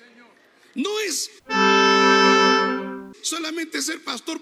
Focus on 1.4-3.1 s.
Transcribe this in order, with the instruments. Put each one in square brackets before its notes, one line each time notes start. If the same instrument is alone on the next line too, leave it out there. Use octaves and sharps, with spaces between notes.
[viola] G3 C4 [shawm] A4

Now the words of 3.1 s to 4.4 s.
solamente ser pastor